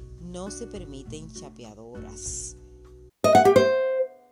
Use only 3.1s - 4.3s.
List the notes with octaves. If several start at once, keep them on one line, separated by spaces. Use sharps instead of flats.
D#5
F#5
G4
C5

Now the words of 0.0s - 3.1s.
no se permiten chapeadoras.